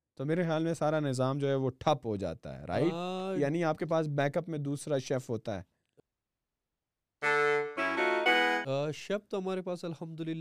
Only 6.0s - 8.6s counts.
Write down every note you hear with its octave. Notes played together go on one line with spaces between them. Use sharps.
D3 A4
F#2 C#4 E4
A3 D#4 F4 F#4
G#3 B3 E4 F#5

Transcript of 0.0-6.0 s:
تو میرے خیال میں سارا نظام جو ہے وہ ٹھپ ہو جاتا ہے رائٹ یعنی آپ کے پاس بیک اپ میں دوسرا شیف ہوتا ہے۔